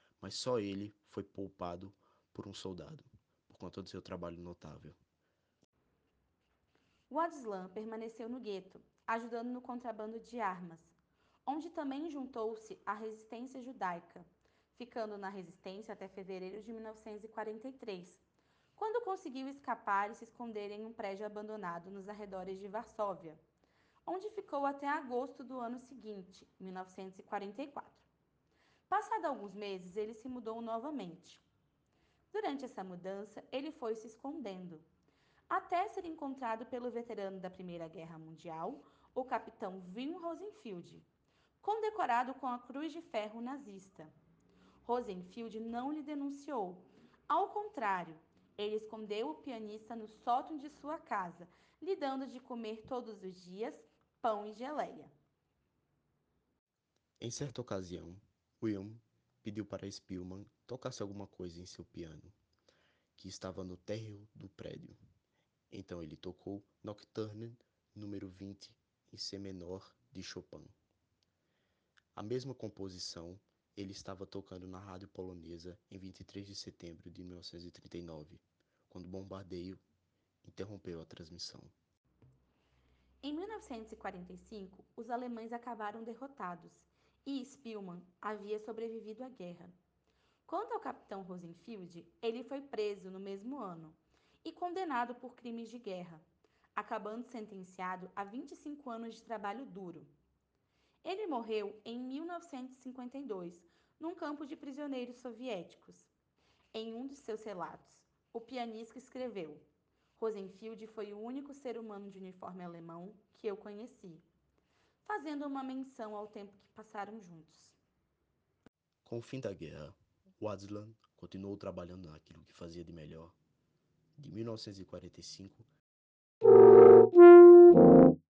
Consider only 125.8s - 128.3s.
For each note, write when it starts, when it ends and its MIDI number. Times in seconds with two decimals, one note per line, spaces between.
126.44 127.01 46
126.44 127.01 66
126.44 127.01 67
126.44 127.01 69
126.44 127.01 70
127.15 127.71 65
127.73 128.06 41
127.73 128.06 51
127.73 128.06 52
127.73 128.06 54
127.73 128.06 58
127.73 128.06 60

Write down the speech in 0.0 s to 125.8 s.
mas só ele foi poupado por um soldado, por conta do seu trabalho notável. Władysław permaneceu no gueto ajudando no contrabando de armas, onde também juntou-se à resistência judaica, ficando na resistência até fevereiro de 1943, quando conseguiu escapar e se esconder em um prédio abandonado nos arredores de Varsóvia, onde ficou até agosto do ano seguinte, 1944. Passado alguns meses, ele se mudou novamente. Durante essa mudança, ele foi se escondendo, até ser encontrado pelo veterano da Primeira Guerra Mundial, o capitão Wim Rosenfield, condecorado com a Cruz de Ferro nazista. Rosenfield não lhe denunciou. Ao contrário, ele escondeu o pianista no sótão de sua casa, lhe dando de comer todos os dias pão e geleia. Em certa ocasião, William pediu para Spielmann tocasse alguma coisa em seu piano, que estava no térreo do prédio. Então ele tocou Nocturne número 20 em C menor de Chopin. A mesma composição ele estava tocando na rádio polonesa em 23 de setembro de 1939, quando o bombardeio interrompeu a transmissão. Em 1945, os alemães acabaram derrotados e Spielmann havia sobrevivido à guerra. Quanto ao capitão Rosenfield, ele foi preso no mesmo ano e condenado por crimes de guerra, acabando sentenciado a 25 anos de trabalho duro. Ele morreu em 1952, num campo de prisioneiros soviéticos. Em um de seus relatos, o pianista escreveu: Rosenfield foi o único ser humano de uniforme alemão que eu conheci, fazendo uma menção ao tempo que passaram juntos. Com o fim da guerra, Wadland continuou trabalhando naquilo que fazia de melhor de 1945